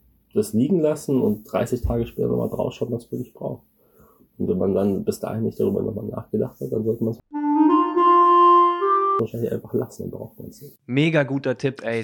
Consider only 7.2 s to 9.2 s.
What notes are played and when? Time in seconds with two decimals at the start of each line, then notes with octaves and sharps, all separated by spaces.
7.33 D4
7.55 D#4
7.69 F4
7.96 F4
8.82 G4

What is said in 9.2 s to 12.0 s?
wahrscheinlich einfach lassen, dann braucht man es nicht. Mega guter Tipp, ey.